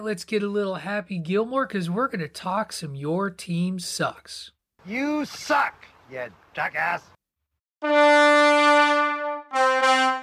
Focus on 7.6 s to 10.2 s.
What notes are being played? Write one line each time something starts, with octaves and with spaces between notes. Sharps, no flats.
D4
C4
C4